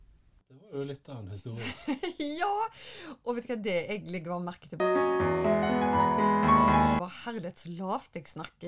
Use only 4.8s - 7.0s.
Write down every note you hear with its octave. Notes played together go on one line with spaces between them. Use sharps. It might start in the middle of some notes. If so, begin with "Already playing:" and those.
Already playing: F#3 D#5
C#4
E2
G#3 E5
F#5
B3
G#5
E2 B5
A#5
G#3 B5
D#2
C#6
B5
D#2
G#5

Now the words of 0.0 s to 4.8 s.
Det var jo litt av en historie. ja! Og vet du hva det jeg legger merke til?